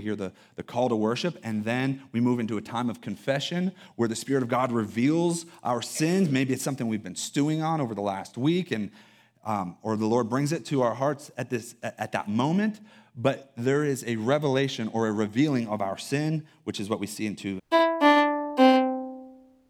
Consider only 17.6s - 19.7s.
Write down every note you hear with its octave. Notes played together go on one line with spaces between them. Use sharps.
E4
D4
C4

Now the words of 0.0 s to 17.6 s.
hear the, the call to worship, and then we move into a time of confession where the Spirit of God reveals our sins. Maybe it's something we've been stewing on over the last week, and, um, or the Lord brings it to our hearts at, this, at that moment, but there is a revelation or a revealing of our sin, which is what we see in 2